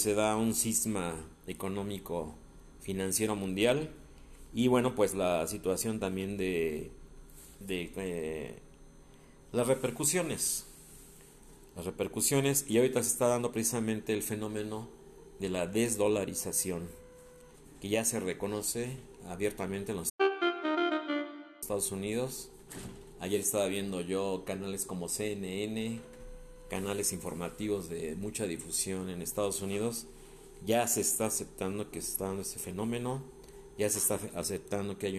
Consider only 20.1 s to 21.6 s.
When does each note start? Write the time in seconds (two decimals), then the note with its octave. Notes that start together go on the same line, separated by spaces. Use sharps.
20.20 G4
20.42 F4
20.64 D#4
20.77 F4
20.91 D#4
21.08 D4